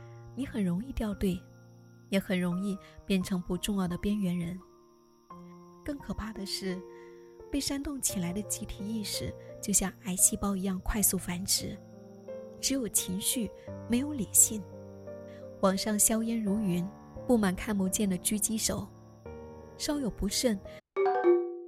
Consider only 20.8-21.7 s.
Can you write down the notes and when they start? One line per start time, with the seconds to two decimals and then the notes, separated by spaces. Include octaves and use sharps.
20.96 G4
21.06 F#5
21.15 B4
21.24 F4